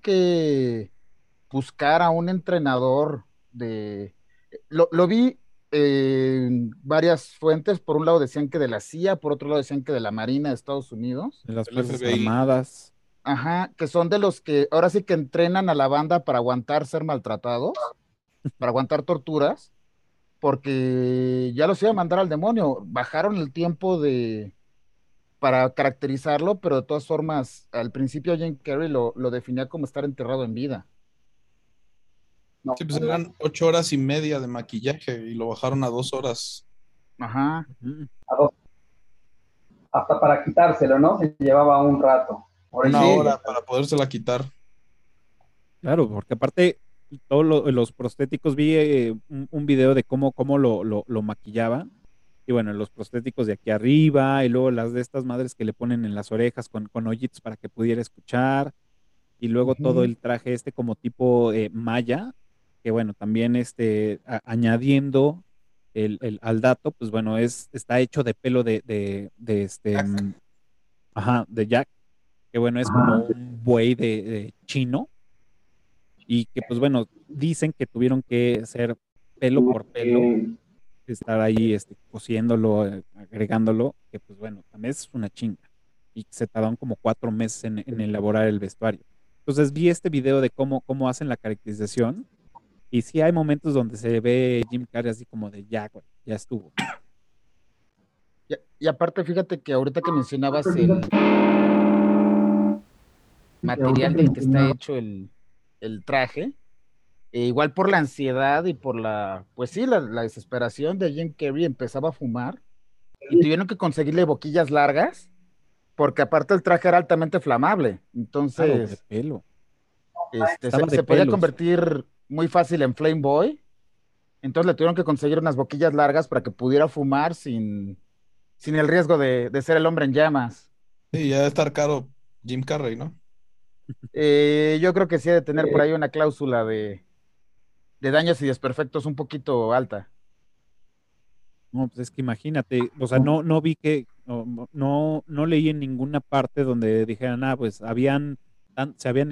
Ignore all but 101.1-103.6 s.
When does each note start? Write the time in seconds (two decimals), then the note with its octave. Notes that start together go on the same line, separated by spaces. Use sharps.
101.13 G#3 D4 D#4 F4 G#4